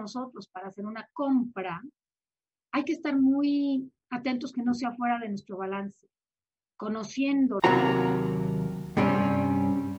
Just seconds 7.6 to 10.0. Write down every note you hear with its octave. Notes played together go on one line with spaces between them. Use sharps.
D#2 C3 F#3 A#3 F#4 A#5
G2 C3 G3 C4 C#4